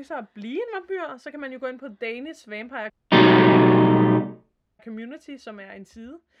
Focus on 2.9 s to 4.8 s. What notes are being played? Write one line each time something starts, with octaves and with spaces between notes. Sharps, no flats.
B2 F#3 G3 A3 D#4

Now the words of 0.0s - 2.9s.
sig at blive en vampyr, så kan man jo gå ind på Danish Vampire